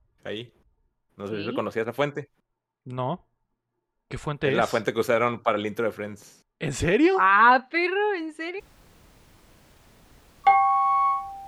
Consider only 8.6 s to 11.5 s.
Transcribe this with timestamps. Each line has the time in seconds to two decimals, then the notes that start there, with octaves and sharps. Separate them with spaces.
10.47 G5 C#6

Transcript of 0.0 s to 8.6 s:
ahí. No sé si Sí. se conocía esa fuente. No. ¿Qué fuente Es es? la fuente que usaron para el intro de Friends. ¿En serio? Ah, perro, ¿en serio?